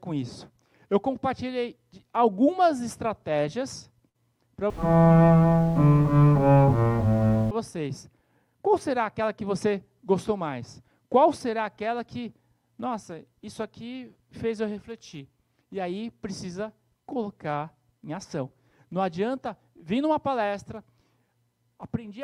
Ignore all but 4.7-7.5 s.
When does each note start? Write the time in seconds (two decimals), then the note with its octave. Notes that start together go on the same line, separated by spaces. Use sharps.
4.80 E3
5.76 D3
6.08 D3
6.40 C#3
6.72 A#2
7.04 A2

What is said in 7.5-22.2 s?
vocês. Qual será aquela que você gostou mais? Qual será aquela que, nossa, isso aqui fez eu refletir? E aí precisa colocar em ação. Não adianta vir numa palestra, aprendi